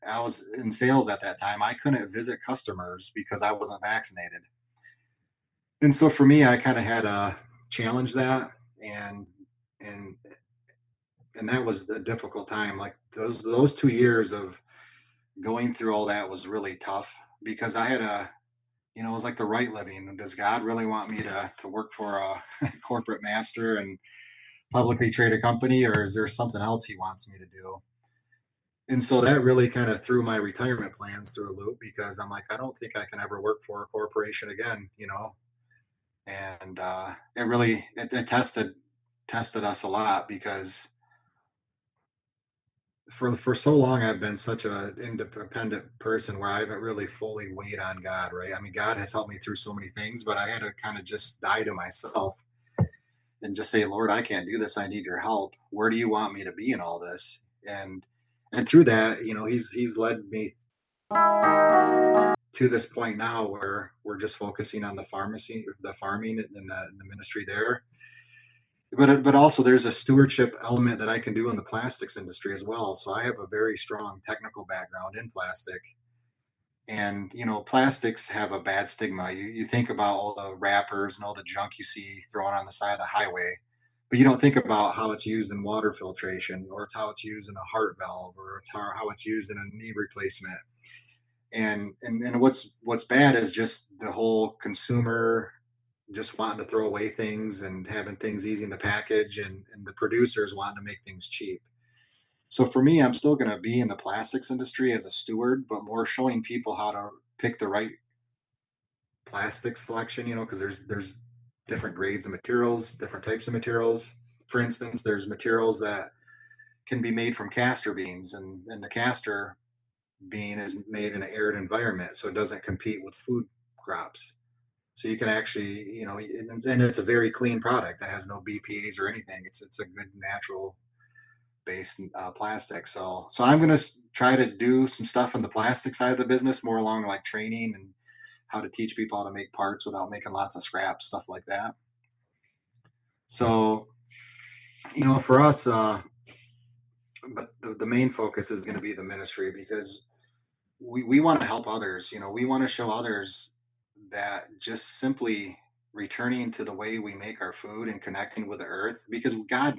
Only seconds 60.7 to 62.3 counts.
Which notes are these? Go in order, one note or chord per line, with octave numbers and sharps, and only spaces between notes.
G#3 E4
D#3 D#4 G4
A#3 F#4
G#3 A#3